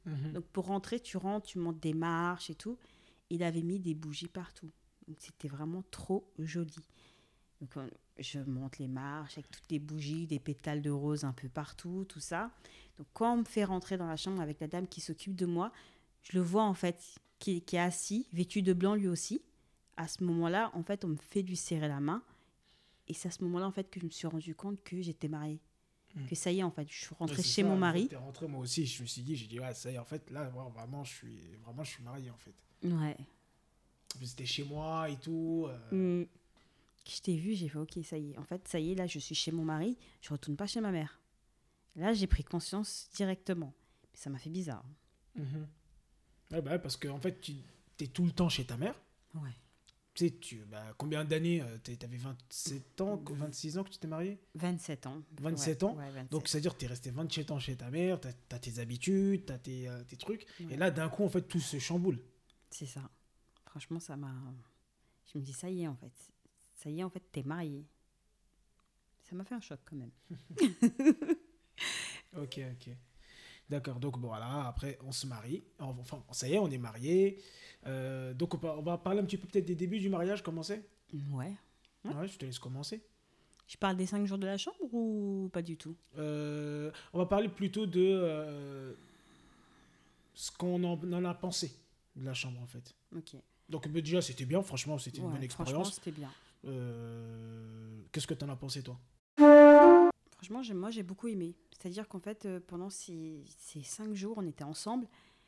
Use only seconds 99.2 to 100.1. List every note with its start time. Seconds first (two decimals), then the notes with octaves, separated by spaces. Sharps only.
99.39 D4
99.81 F4